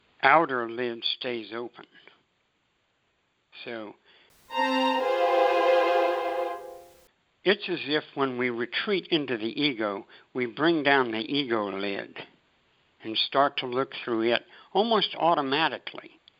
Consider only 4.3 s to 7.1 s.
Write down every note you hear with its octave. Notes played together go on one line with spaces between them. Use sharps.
C4 C5 A5 A#5
F4 G4 G#4 B4 C5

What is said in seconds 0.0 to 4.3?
outer lid stays open. So